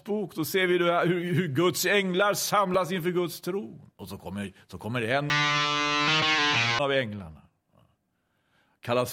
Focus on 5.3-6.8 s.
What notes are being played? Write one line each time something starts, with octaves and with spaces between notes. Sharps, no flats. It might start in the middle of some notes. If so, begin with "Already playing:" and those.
Already playing: D3
D#3
D#3
D3
A#2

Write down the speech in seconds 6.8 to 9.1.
av änglarna. Kallas